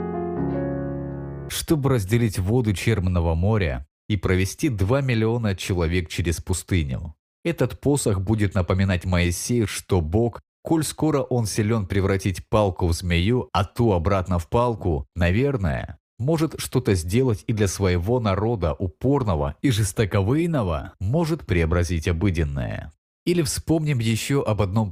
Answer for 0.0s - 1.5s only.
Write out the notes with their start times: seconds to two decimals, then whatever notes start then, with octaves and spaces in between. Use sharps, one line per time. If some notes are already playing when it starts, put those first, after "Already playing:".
Already playing: F2 F3 A3 F#4 G#4
0.14 F4
0.36 C#2 C#3 F3 F#4
0.54 C#5